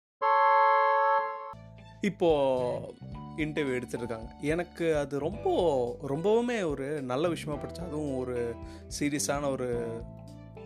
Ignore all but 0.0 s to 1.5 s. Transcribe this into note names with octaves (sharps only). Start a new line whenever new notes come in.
A4 C#5 C6